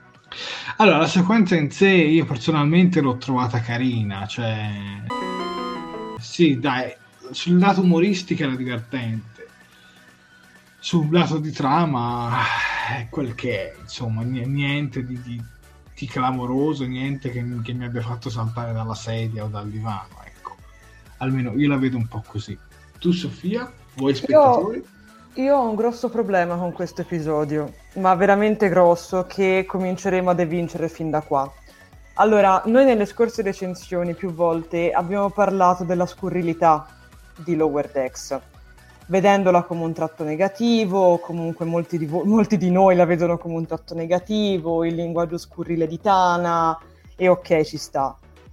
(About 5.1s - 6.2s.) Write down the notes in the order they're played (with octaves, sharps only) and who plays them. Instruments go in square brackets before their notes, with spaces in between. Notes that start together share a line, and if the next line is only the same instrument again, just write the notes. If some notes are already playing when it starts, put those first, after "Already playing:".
Already playing: [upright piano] B3 C#4 [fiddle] B5
[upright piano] F#3
[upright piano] F4 [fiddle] C6
[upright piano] B3
[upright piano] E3 [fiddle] B5
[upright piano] A3